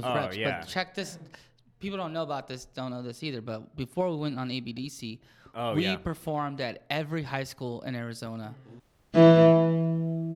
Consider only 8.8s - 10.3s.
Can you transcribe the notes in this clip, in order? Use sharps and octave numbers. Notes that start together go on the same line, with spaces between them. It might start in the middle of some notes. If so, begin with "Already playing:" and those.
E3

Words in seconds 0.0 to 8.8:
Was oh, reps. Yeah. But check this. People don't know about this. Don't know this either. But before we went on ABDC, Oh, we yeah. performed at every high school in Arizona.